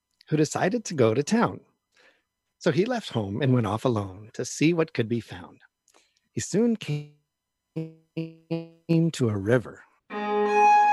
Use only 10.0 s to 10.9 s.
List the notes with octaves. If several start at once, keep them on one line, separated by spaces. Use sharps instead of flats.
G#3
G#5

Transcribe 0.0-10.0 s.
who decided to go to town. So he left home and went off alone to see what could be found. He soon came to a river